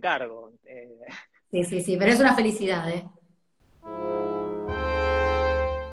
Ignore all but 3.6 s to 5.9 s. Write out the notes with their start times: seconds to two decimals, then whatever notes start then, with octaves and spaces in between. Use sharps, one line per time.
3.85 G#2 F3 E4
4.69 D2 C4 A4 C5 G5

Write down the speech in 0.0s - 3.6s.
cargo. Eh. Sí, sí, sí, pero es una felicidad, ¿eh?